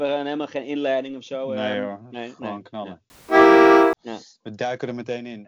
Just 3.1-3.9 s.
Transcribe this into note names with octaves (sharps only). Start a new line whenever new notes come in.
A#3 E4 G4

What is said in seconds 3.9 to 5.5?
Ja. We duiken er meteen in.